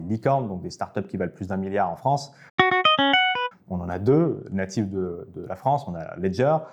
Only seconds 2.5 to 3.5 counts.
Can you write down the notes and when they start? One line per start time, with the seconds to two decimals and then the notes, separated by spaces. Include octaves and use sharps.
2.59 F#4
2.71 F#4
2.85 D#5
2.99 C#4
3.13 F#5
3.35 B4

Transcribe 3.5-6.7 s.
On en a deux natifs de, de, la France. On a Ledger